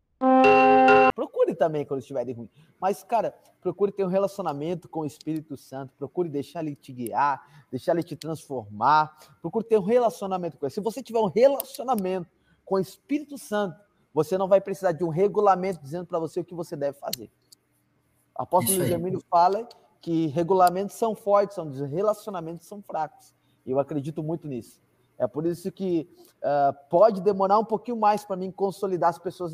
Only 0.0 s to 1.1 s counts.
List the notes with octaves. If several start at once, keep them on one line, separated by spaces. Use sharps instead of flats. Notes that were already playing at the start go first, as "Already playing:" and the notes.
C4
G#4
G#4